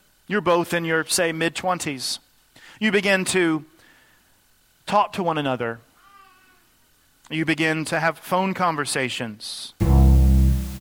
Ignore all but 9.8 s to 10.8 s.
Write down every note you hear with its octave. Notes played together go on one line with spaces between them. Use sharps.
C2 E3